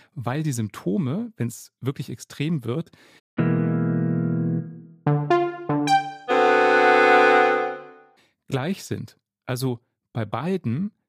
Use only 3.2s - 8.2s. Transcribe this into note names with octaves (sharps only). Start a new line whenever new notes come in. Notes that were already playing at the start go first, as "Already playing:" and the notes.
B2 E3 G#3 A#3
D3
F4
D3
G5
D3 B3 C4 F#4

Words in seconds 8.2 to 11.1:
gleich sind. Also bei beiden